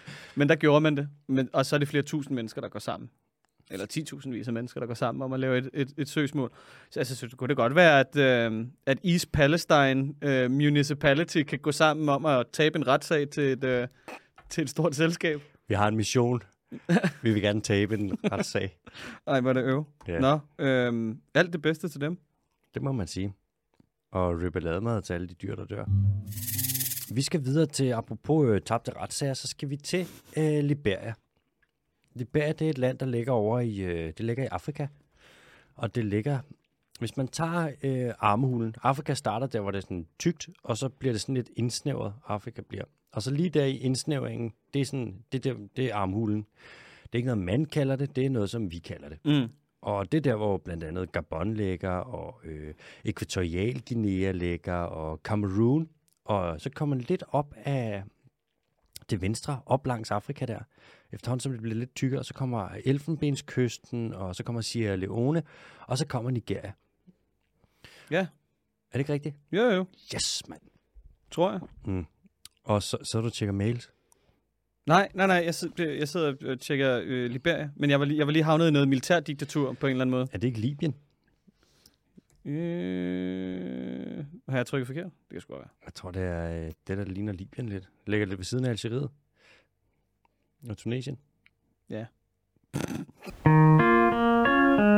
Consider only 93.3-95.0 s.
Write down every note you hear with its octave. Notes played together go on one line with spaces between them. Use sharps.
D#3
A#3 F4
A#3
C#4 F4 C#5
G#3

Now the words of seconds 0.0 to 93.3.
Men der gjorde man det. Men, og så er det flere tusind mennesker, der går sammen. Eller 10.000 vis af mennesker, der går sammen om at lave et, et, et søgsmål. Så altså, så kunne det godt være, at, øh, at East Palestine øh, Municipality kan gå sammen om at tabe en retssag til et, øh, til et stort selskab. Vi har en mission. Vi vil gerne tabe en retssag. Ej, hvor er det øv. Ja. Nå, øh, alt det bedste til dem. Det må man sige. Og ribbelademad til alle de dyr, der dør. Vi skal videre til, apropos øh, tabte retssager, så skal vi til øh, Liberia. Liberia, det er et land, der ligger over i, øh, det ligger i Afrika. Og det ligger, hvis man tager øh, armhulen, Afrika starter der, hvor det er sådan tykt, og så bliver det sådan lidt indsnævret, Afrika bliver. Og så lige der i indsnævringen, det er, sådan, det, der, det er armhulen. Det er ikke noget, man kalder det, det er noget, som vi kalder det. Mm. Og det er der, hvor blandt andet Gabon ligger, og øh, Æquatorial Guinea ligger, og Cameroon. Og så kommer man lidt op af det venstre, op langs Afrika der. Efterhånden som det bliver lidt tykkere, så kommer Elfenbenskysten, og så kommer Sierra Leone, og så kommer Nigeria. Ja, Er det ikke rigtigt? jo jo, Yes, mand. tror jeg. Og så, så du tjekker mails. Nej, nej, nej, jeg, sidder, jeg sidder og tjekker øh, Liberia, men jeg var, lige, jeg var lige havnet i noget militærdiktatur på en eller anden måde. Er det ikke Libyen? Øh, har jeg trykket forkert? Det kan sgu godt være. Jeg tror, det er øh, det, der ligner Libyen lidt. Ligger det ved siden af Algeriet? Og Tunesien? Ja.